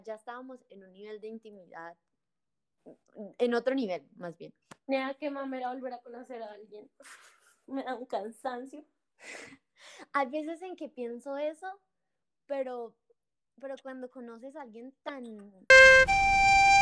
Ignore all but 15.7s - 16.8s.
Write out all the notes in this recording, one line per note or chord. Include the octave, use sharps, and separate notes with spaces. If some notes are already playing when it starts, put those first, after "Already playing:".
Already playing: C5
G5